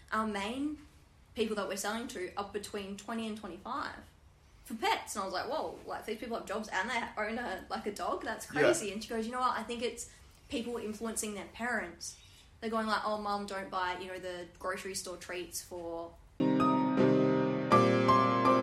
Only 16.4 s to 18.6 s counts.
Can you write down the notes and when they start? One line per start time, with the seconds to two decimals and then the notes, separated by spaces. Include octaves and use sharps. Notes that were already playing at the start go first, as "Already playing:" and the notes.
Already playing: C3 D#3 G3 C4 A#5
16.60 D#6
16.97 C3 D#3 G3 C4
17.71 A#2 G3 C4 D6
18.08 C6
18.45 C4 D6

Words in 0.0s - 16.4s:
our main people that we're selling to are between twenty and twenty five for pets. And I was like, whoa! Like these people have jobs and they own a like a dog. That's Yeah. crazy. And she goes, you know what? I think it's people influencing their parents. They're going like, oh, mum, don't buy you know the grocery store treats for